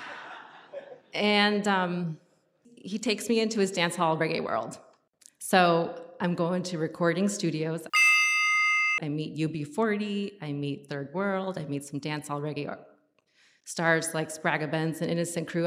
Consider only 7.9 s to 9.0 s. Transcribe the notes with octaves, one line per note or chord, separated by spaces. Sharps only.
D#6 C7 E7